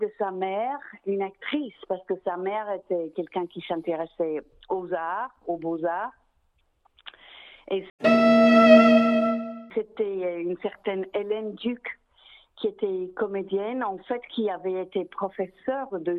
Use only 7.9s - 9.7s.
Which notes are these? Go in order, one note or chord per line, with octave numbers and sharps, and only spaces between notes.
A#3 E5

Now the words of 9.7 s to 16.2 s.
c'était une certaine Hélène Duc, qui était comédienne, en fait, qui avait été professeure de